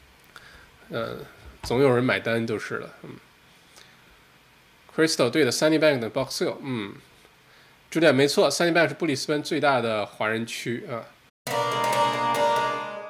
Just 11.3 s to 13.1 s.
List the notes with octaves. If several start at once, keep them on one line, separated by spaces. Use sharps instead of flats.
B3
B2 A#3 D4
G#3
D#4
B2 A#3 D4
G#3
B2 A#3 D4
G#3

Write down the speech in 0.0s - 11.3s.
呃，总有人买单就是了，嗯。Crystal 对的，Sunny Bank 的 Box Hill，嗯，朱点没错，Sunny Bank 是布里斯班最大的华人区啊。